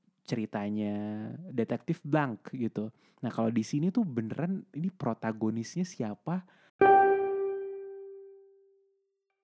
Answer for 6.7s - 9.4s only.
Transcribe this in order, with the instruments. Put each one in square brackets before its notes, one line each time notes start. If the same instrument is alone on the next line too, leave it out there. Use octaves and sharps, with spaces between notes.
[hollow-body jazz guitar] G4 G5